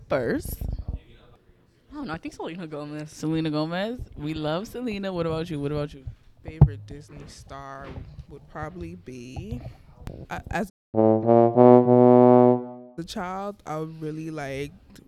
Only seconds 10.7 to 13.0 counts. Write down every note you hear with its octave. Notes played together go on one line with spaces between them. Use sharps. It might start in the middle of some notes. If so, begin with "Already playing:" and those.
A2
A#2
B2
B2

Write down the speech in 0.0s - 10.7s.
first? I don't know. I think Selena Gomez. Selena Gomez. We love Selena. What about you? What about you? favorite Disney star would probably be. As